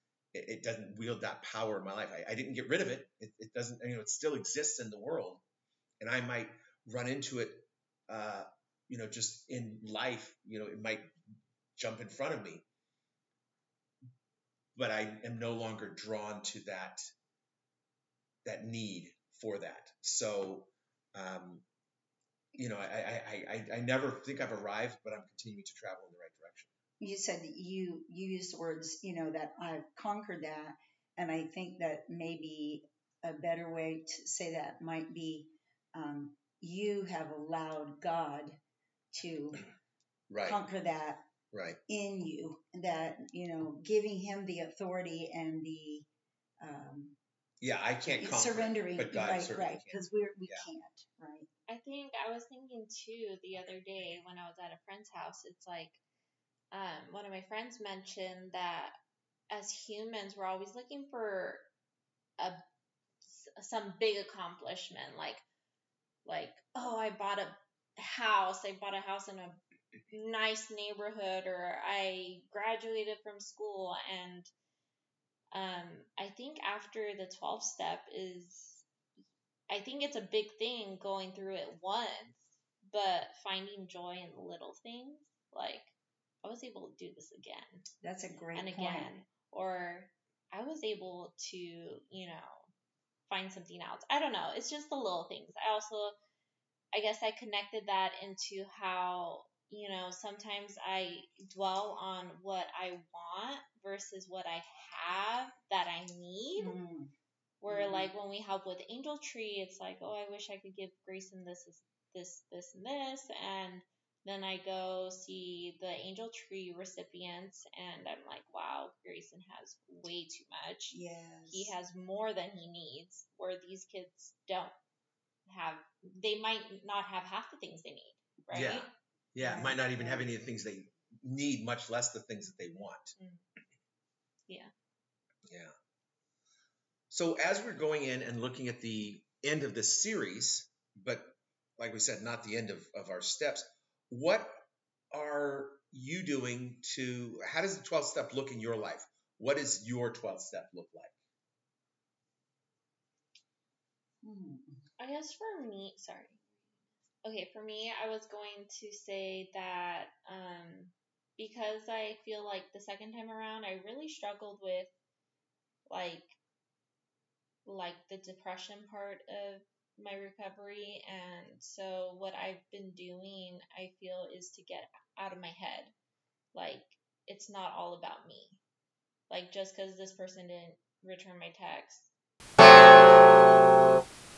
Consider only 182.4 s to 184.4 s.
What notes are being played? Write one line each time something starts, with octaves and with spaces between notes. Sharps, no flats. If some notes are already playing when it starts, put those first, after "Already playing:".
C3 F#3 A3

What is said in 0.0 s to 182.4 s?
it, it doesn't wield that power in my life. I, I didn't get rid of it. it. It doesn't, you know, it still exists in the world and I might run into it, uh, you know, just in life, you know, it might jump in front of me, but I am no longer drawn to that, that need for that. So, um, you know, I, I, I, I never think I've arrived, but I'm continuing to travel in the right direction. you said that you you used the words you know that i've conquered that and i think that maybe a better way to say that might be um, you have allowed god to Right. conquer that Right. in you that you know giving him the authority and the um, Yeah. I can't conquer, it, surrendering but God right right because we're we Yeah. can't right I think I was thinking too the other day when I was at a friend's house. It's like um, one of my friends mentioned that as humans, we're always looking for a some big accomplishment, like like oh, I bought a house. I bought a house in a nice neighborhood, or I graduated from school, and um, I think after the 12 step is I think it's a big thing going through it once, but finding joy in the little things. Like, I was able to do this again that's a great and point. again. Or I was able to, you know, find something else. I don't know. It's just the little things. I also, I guess I connected that into how, you know, sometimes I dwell on what I want versus what I have that I need. Mm, Where Mhm. like when we help with Angel Tree, it's like, oh, I wish I could give Grayson this, this, this, this, and this, and then I go see the Angel Tree recipients, and I'm like, wow, Grayson has way too much. yes He has more than he needs, where these kids don't have. They might not have half the things they need, right? Yeah. Yeah. Right, Might not even have any of the things they need, much less the things that they want. Yeah. Yeah. So as we're going in and looking at the end of this series, but like we said, not the end of, of our steps, what are you doing to, how does the 12th step look in your life? What does your 12th step look like? Hmm. I guess for me, sorry. Okay, for me, I was going to say that um, because I feel like the second time around, I really struggled with like like the depression part of my recovery, and so what I've been doing, I feel, is to get out of my head. Like it's not all about me. Like just because this person didn't return my text,